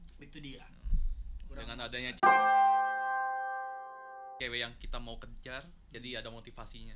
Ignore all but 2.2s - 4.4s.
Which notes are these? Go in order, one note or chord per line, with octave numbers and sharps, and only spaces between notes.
G4 C5